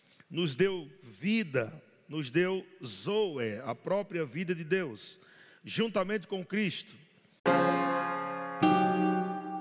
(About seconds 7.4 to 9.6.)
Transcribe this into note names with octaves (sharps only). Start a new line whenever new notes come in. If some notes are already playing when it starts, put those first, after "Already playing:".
C#3 F3 C5
F#3 D#4 G4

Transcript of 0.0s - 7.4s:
nos deu vida, nos deu Zoe, a própria vida de Deus, juntamente com Cristo.